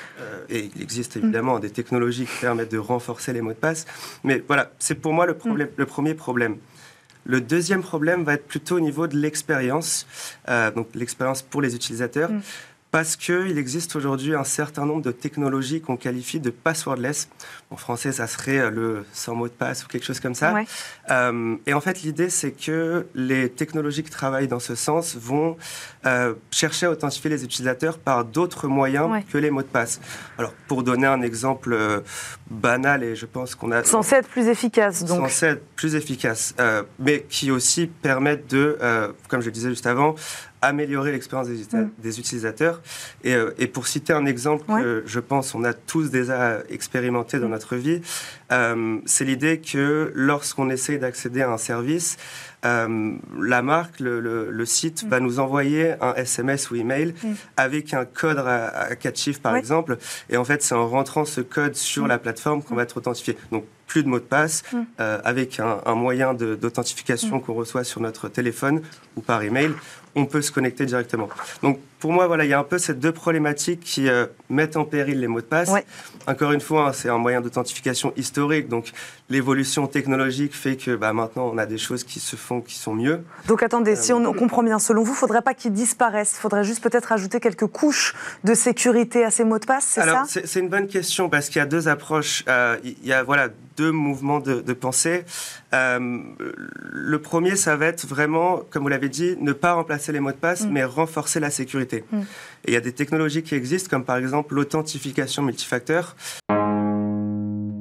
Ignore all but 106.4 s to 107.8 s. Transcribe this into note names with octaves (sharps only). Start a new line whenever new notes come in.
G#2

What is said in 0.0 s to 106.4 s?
Euh, et il existe évidemment des technologies qui permettent de renforcer les mots de passe, mais voilà, c'est pour moi le, problème, le premier problème. Le deuxième problème va être plutôt au niveau de l'expérience, euh, donc l'expérience pour les utilisateurs. Mm parce qu'il existe aujourd'hui un certain nombre de technologies qu'on qualifie de passwordless. En français, ça serait euh, le sans mot de passe ou quelque chose comme ça. Euh, et en fait, l'idée, c'est que les technologies qui travaillent dans ce sens vont euh, chercher à authentifier les utilisateurs par d'autres moyens que les mots de passe. Alors, pour donner un exemple banal, et je pense qu'on a... Censé être plus efficace, donc. Censé être plus efficace, mais qui aussi permettent de, comme je le disais juste avant, améliorer l'expérience des, mm. utilisateurs. Euh, et, pour citer un exemple que je pense on a tous déjà expérimenté dans mm. notre vie, euh, c'est l'idée que lorsqu'on essaie d'accéder à un service, euh, la marque, le, site mm. va nous envoyer un SMS ou email avec un code à, quatre chiffres par exemple. Et en fait, c'est en rentrant ce code sur la plateforme qu'on va être authentifié. Donc plus de mots de passe, avec un, un moyen d'authentification qu'on reçoit sur notre téléphone ou par email on peut se connecter directement. Donc pour moi, voilà, il y a un peu ces deux problématiques qui euh, mettent en péril les mots de passe. Encore une fois, hein, c'est un moyen d'authentification historique, donc l'évolution technologique fait que bah, maintenant on a des choses qui se font qui sont mieux. Donc attendez, si on, comprend bien, selon vous, il ne faudrait pas qu'ils disparaissent, il faudrait juste peut-être ajouter quelques couches de sécurité à ces mots de passe, c'est ça? C'est une bonne question parce qu'il y a deux approches. Euh, il y a voilà deux mouvements de, pensée. Euh, le premier, ça va être vraiment, comme vous l'avez dit, ne pas remplacer les mots de passe, mm. mais renforcer la sécurité. Mm. Et il y a des technologies qui existent, comme par exemple l'authentification multifacteur.